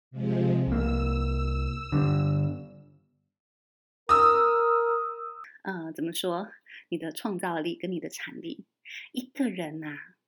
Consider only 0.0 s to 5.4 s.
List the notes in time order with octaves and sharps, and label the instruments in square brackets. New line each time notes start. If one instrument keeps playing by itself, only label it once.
[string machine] C3 F3 G#3
[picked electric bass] C2 A#3 [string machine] E6
[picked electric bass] G2 D3
[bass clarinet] A#4 [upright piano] D#6 E6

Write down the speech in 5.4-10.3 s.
呃，怎么说？你的创造力跟你的产力，一个人呐、